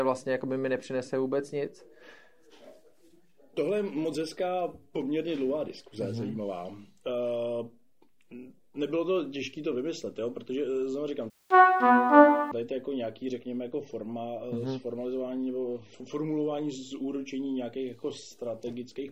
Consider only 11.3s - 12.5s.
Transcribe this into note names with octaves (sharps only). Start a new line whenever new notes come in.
F#4
B3
D4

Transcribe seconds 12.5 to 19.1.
tady to je jako nějaký, řekněme, jako forma, mm-hmm. formalizování nebo formulování z úročení nějakých jako strategických